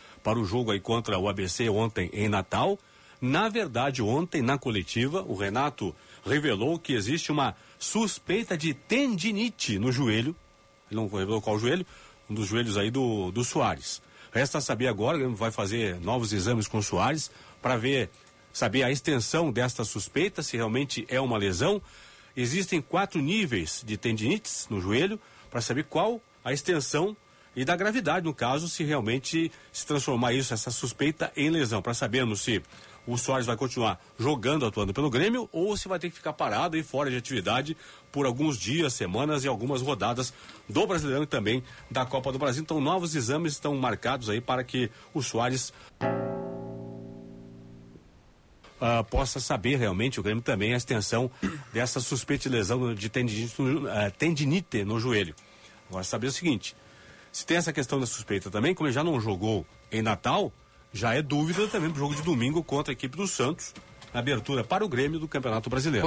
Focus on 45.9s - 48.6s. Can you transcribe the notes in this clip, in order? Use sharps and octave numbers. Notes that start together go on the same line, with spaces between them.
A#1 C3 C#4 E5